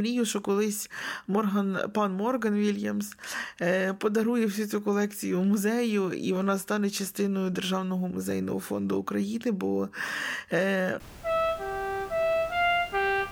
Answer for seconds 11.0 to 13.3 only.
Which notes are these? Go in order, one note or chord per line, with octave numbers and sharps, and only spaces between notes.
E5
G4
E5
F5
G4